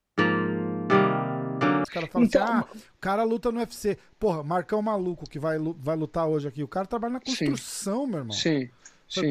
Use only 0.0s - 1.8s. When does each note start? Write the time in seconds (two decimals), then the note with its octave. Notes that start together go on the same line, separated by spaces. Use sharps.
0.18 G#2 F3 A#3
0.90 C3 D#3 G3 A#3
1.61 D3 F#3 A#3 C#4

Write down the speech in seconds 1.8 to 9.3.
Os caras falam então, assim, ah, o cara luta no UFC. Porra, Marcão Maluco que vai, vai lutar hoje aqui. O cara trabalha na construção, sim, meu irmão. Sim. Sim.